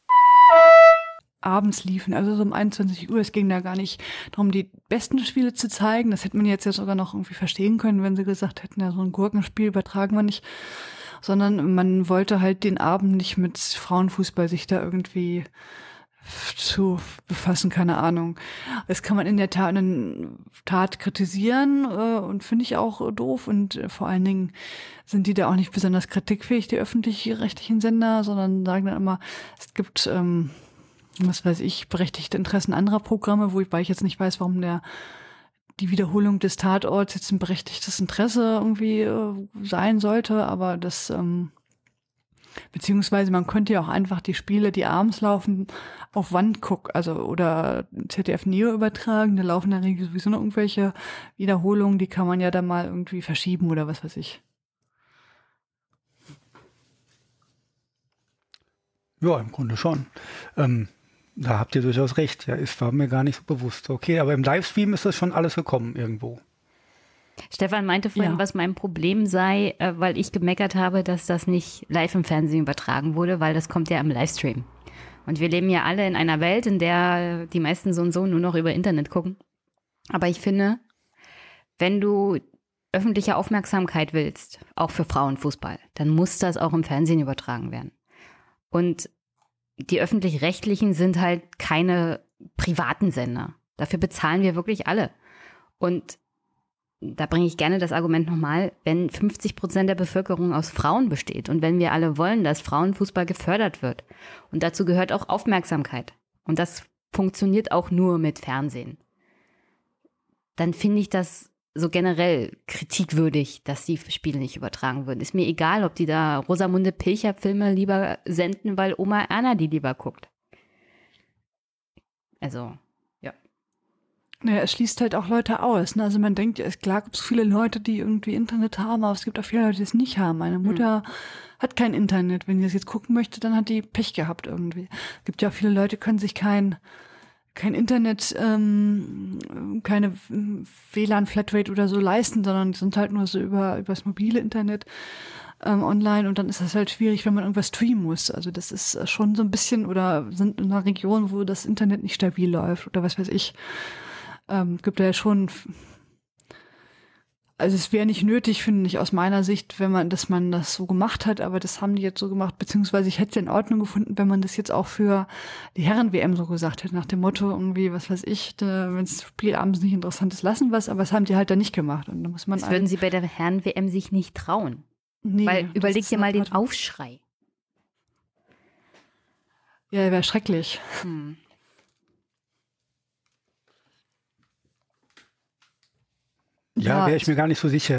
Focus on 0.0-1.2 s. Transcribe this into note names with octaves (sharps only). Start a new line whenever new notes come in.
B5
E5